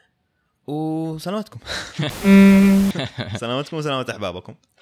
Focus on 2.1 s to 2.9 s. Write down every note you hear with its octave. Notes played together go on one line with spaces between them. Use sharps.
G3